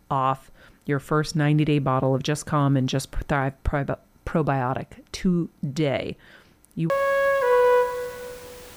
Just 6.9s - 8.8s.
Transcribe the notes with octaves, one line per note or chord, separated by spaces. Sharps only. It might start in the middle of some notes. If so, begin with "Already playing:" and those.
Already playing: C#5
B4